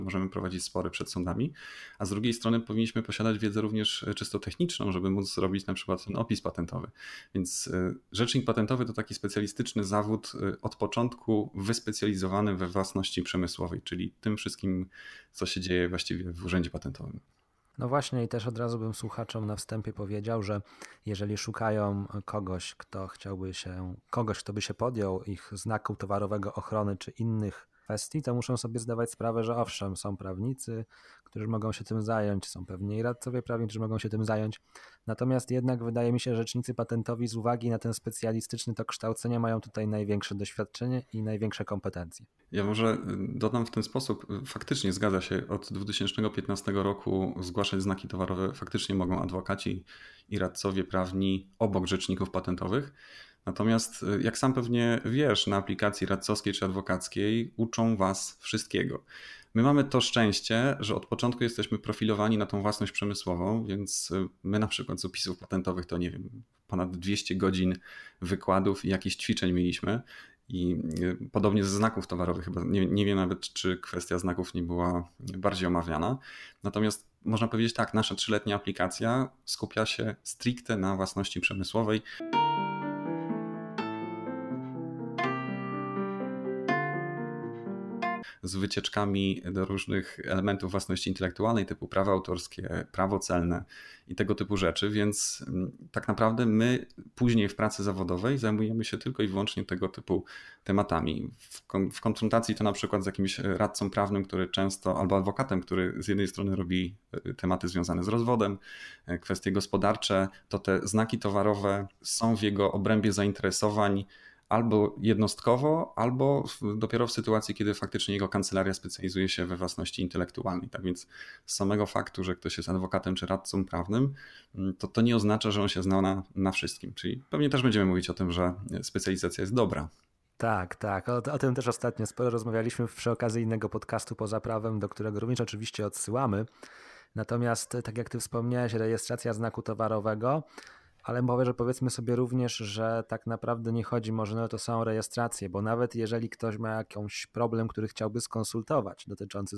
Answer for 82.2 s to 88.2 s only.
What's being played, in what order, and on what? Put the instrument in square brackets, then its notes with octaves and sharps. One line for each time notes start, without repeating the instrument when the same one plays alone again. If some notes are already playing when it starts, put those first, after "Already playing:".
Already playing: [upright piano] E4
[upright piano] D3 [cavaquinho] A#4
[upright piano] G3
D4
E3
A3
E4
[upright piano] A2 [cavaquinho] A4
[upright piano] F3
C4
C3
E3
A#3
[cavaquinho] F4
[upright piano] C3 [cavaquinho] G4
[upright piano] G3
D4
G3
C4
G4
[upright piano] D3 [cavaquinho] F4
[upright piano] F3
A#3
A#2
G3
A#3
[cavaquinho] F4